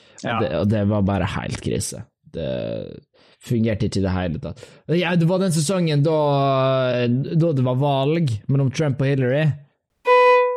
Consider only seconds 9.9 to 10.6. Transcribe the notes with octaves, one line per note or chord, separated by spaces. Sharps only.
B4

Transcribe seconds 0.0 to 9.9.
Ja. Det, og det var bare helt krise. Det fungerte ikke i det hele tatt. Ja, det var den sesongen da, da det var valg mellom Trump og Hillary.